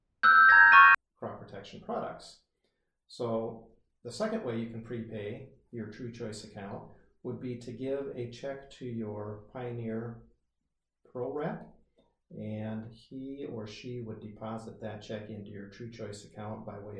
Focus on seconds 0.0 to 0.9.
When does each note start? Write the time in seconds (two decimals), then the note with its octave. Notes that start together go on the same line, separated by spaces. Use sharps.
0.23 E6 F#6 G6
0.49 A#5 G6 G#6 A#6
0.72 A#5 C#6 F6 A6 A#6 D#7